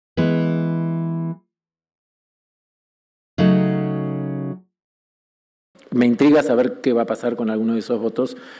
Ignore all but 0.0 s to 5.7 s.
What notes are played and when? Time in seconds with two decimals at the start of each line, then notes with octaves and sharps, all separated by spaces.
0.17 E3 G#3 B3
3.38 C#3 F#3 A3 D#4 F#4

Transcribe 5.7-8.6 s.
Me intriga saber qué va a pasar con alguno de esos votos